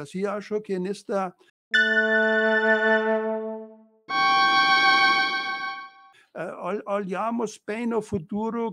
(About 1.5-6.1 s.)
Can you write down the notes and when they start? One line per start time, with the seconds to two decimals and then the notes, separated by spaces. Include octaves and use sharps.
1.74 A3 F#6 A6
4.11 G5 C#6